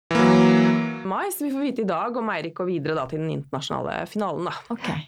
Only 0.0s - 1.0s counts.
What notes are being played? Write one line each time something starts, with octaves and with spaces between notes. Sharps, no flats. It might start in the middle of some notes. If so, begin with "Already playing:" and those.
E3 F#3 A#3